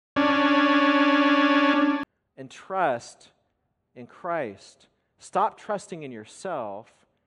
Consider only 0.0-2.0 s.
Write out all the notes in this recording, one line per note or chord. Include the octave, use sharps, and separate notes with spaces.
C#4 D4